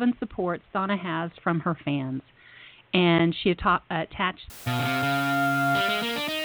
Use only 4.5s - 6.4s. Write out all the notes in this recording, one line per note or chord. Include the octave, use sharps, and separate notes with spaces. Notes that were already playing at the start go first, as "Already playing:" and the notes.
B2 F5
C#3
C3
C#3
G3
G#3
A#3
D4
D#4